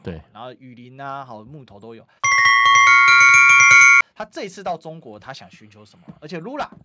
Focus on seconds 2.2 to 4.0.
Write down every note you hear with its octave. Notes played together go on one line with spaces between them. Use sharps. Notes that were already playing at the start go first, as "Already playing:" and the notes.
C#6 C7
B6
A#6
C#6 B6
C#6
C7
F6 C#7
F6 D7
C#7
F6 D7
C#6 D7
C7
F6 C#7
C#7